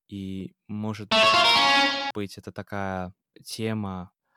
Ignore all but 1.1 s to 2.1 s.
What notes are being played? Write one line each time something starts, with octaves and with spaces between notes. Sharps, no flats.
A3
C#5
F4
A#4
C#4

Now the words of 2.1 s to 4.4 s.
быть, это такая тема,